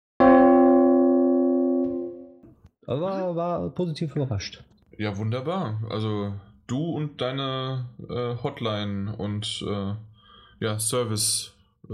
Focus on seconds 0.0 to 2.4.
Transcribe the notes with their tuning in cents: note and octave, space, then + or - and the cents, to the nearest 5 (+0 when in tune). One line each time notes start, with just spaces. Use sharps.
C4 +0 F4 +0 C#5 +25